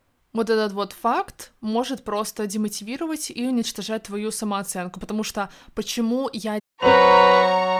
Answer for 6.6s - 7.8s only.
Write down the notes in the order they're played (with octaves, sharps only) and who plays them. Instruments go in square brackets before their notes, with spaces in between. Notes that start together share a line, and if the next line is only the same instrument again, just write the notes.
[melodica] F#3 [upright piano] C4 F7 [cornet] B4 [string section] A#5 C#6